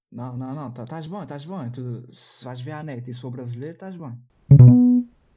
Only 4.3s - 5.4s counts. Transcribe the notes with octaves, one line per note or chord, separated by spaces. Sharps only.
C#3
B2
B3